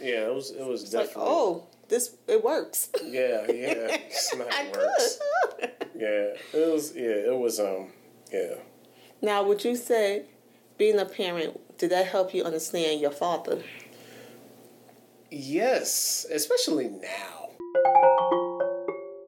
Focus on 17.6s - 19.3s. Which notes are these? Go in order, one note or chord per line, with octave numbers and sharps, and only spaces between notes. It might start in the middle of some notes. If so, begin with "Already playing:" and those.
Already playing: F4
C5
G5
G#5
C5 A#5
C#6
F4 C#6
C#5
G4